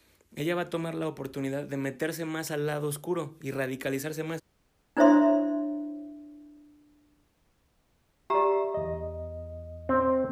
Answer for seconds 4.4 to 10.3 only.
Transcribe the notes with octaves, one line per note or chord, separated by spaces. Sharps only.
D4 E4 C5 C#5 E5 C6
G4 D5 E5 A#5
E2 D#5
C4